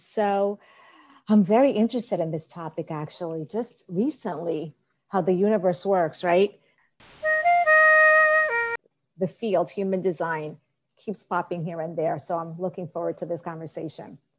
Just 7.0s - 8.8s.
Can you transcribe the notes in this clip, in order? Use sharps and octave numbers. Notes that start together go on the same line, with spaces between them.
D#5
F5
D#5
A#4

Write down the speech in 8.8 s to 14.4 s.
The field, human design, keeps popping here and there. So, I'm looking forward to this conversation.